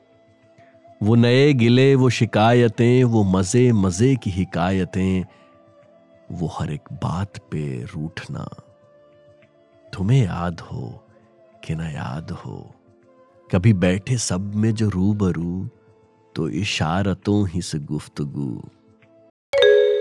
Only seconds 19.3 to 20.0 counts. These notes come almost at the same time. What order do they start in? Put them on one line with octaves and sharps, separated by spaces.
C#5 B4 G#4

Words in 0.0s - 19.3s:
वो नए गिले, वो शिकायतें, वो मज़े मज़े की हिकायतें। वो हर एक बात पे रूठना। तुम्हें याद हो कि ना याद हो। कभी बैठे सब में जो रूबरू तो इशारतों ही से गुफ्तगु।